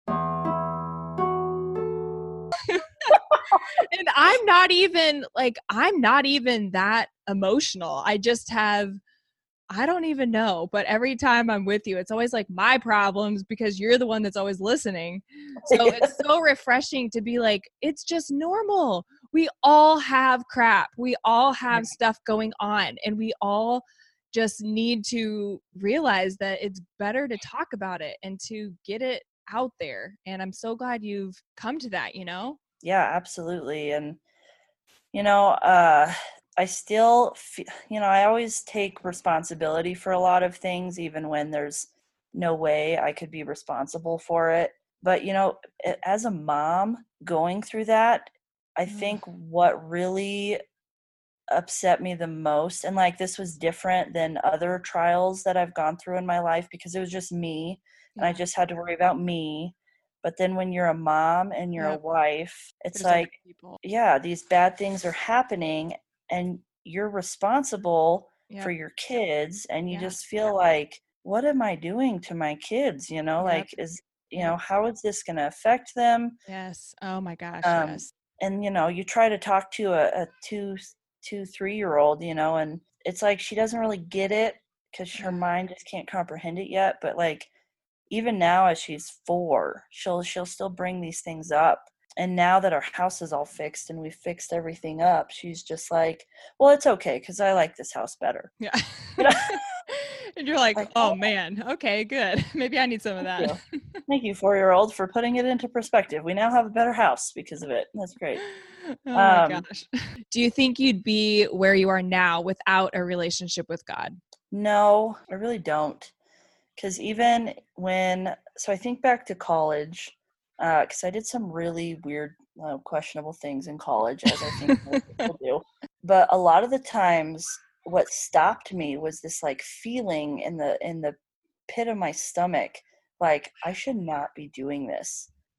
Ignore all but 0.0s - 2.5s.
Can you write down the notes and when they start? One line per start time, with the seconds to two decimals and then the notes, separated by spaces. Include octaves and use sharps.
0.08 E2
0.45 E4
1.18 F#4
1.75 A4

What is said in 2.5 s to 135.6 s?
and I'm not even like I'm not even that emotional. I just have I don't even know, but every time I'm with you, it's always like my problems because you're the one that's always listening. So it's so refreshing to be like, it's just normal. We all have crap. We all have stuff going on, and we all just need to realize that it's better to talk about it and to get it out there. And I'm so glad you've come to that, you know? Yeah, absolutely. And, you know, uh, I still, feel, you know, I always take responsibility for a lot of things, even when there's no way I could be responsible for it. But, you know, as a mom going through that, I mm. think what really upset me the most, and like this was different than other trials that I've gone through in my life because it was just me and I just had to worry about me but then when you're a mom and you're yep. a wife it's There's like yeah these bad things are happening and you're responsible yep. for your kids and you yeah. just feel like what am i doing to my kids? You know yep. like is you know how is this going to affect them? Yes. Oh my gosh um, yes. and you know you try to talk to a, a two two three year old you know and it's like she doesn't really get it because her mind just can't comprehend it yet but like even now as she's four she'll she'll still bring these things up and now that our house is all fixed and we've fixed everything up she's just like well it's okay because i like this house better. Yeah. And you're like, like oh, oh, man okay good. Maybe i need some of that. thank you, thank you four year old for putting it into perspective. We now have a better house because of it. That's great. Oh my um, gosh. Do you think you'd be where you are now without a relationship with god? No i really don't. Because even when so i think back to college because uh, i did some really weird uh, questionable things in college as i think people do. But a lot of the times what stopped me was this like feeling in the in the pit of my stomach like i should not be doing this.